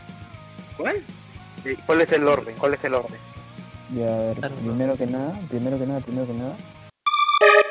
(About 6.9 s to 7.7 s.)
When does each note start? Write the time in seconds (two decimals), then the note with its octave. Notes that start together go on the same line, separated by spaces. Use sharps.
7.06 D6
7.41 G#4 D5 D#5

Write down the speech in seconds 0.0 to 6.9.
¿Cuál? ¿Cuál es el orden? ¿Cuál es el orden? Ya, a ver, Claro. primero que nada, primero que nada, primero que nada,